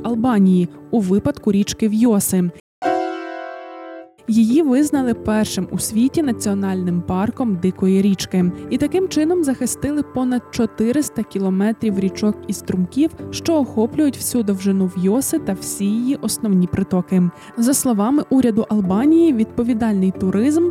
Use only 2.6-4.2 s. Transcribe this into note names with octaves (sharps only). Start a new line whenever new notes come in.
E4 F#4 C5 F5 F#5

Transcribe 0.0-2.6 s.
Албанії у випадку річки Вйоси.